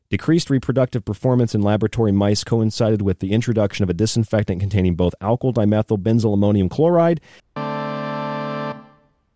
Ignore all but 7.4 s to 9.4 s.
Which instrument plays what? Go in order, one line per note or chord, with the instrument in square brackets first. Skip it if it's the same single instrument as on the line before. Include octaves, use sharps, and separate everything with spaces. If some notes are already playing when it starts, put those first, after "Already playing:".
[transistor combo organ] D3 A3 C4 D5